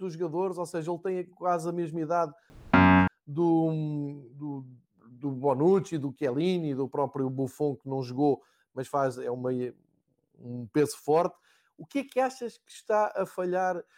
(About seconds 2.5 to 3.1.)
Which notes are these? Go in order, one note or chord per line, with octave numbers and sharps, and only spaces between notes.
F#2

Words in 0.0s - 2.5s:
os jogadores, ou seja, ele tem quase a mesma idade